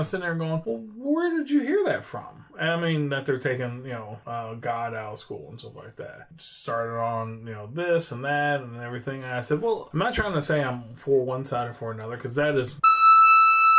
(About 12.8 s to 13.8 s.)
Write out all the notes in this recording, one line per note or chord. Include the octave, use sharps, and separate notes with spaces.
E6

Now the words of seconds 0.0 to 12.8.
was sitting there going, well, where did you hear that from? I mean, that they're taking, you know, uh, God out of school and stuff like that. Started on, you know, this and that and everything. And I said, well, I'm not trying to say I'm for one side or for another because that is